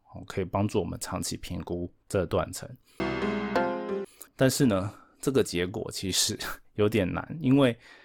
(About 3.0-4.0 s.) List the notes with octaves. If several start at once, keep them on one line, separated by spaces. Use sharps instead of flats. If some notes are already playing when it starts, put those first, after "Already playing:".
Already playing: C2 B2 E3
G#3
F3 C4
G3